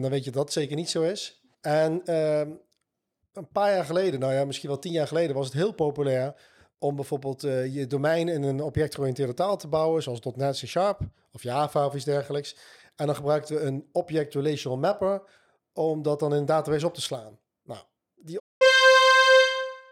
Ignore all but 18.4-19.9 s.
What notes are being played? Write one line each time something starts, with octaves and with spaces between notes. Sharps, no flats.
C5 G6